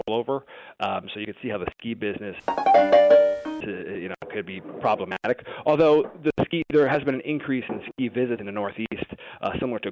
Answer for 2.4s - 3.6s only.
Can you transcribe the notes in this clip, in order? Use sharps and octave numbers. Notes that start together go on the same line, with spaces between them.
A#5
G#5
G5
G3 D4 D5 F5
D5 F5
A#4 D5
D#4